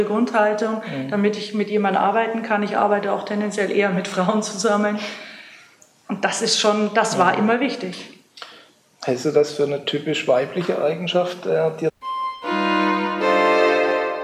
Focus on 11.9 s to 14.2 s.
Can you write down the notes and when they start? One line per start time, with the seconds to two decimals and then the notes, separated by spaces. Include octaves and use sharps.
12.03 C6
12.43 G3 D#4 F4 B4
13.18 D4 F4 G4 A4 C5 D#5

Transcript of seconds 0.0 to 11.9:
Grundhaltung, mhm. damit ich mit jemandem arbeiten kann. Ich arbeite auch tendenziell eher mit Frauen zusammen. Und das ist schon, das war immer wichtig. Hältst du das für eine typisch weibliche Eigenschaft, äh, dir